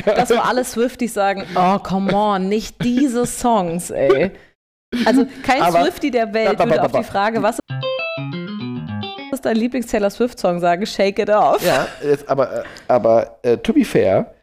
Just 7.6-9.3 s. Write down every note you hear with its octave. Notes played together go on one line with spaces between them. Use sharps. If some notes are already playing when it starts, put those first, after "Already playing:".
C3
C5
E5
C#3
F3
G#3
B2
D#2
G#2
G4
C#4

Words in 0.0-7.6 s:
das, wo alle Swifties sagen, oh, come on, nicht diese Songs, ey. Also kein Aber- Swiftie der Welt ba, würde ba, auf die Frage, was